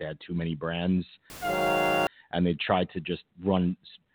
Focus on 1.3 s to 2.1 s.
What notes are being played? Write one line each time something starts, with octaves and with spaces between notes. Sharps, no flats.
G#2 D#3 F#3 F5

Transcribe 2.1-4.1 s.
and they tried to just run